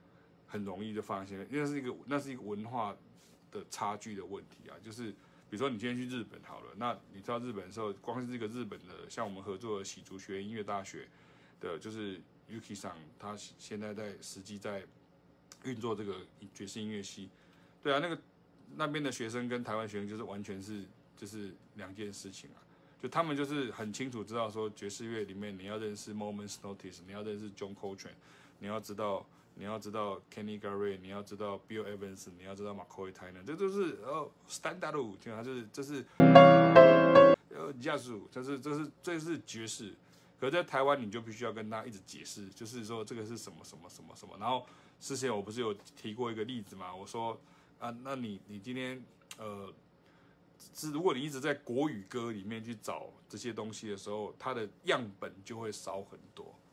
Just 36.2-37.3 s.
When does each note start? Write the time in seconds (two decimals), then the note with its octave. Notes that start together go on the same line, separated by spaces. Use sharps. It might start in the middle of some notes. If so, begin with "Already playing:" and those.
Already playing: C3 E3 G3 C#4 F5
36.35 C#5 F5
36.75 C5 E5
37.15 C#5